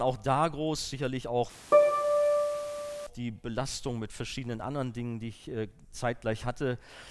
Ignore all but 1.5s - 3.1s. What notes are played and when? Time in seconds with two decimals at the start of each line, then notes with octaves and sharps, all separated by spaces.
1.72 D5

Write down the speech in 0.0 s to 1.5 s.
auch da groß, sicherlich auch